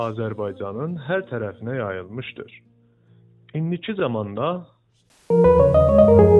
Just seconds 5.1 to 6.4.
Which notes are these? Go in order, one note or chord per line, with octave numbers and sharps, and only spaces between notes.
F3 A#4
D#2 B4
C#3 C#5
D#2 D#5
G#3 C#5
D#5
F#2 A#4
F3 G#4